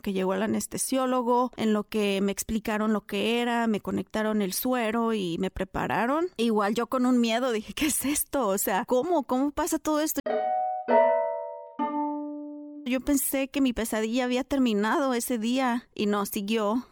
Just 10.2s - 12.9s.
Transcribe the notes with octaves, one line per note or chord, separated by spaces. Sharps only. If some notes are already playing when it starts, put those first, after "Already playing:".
D#5 F#5
B4 D5 E5 A#5
D4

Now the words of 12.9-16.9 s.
Yo pensé que mi pesadilla había terminado ese día y no siguió.